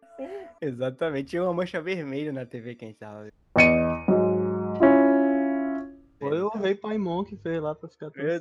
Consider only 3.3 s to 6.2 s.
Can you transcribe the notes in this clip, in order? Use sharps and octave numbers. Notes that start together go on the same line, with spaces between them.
E2 D#5 C#7 D#7
G#2 F#3 G#3
C#4 E4 F4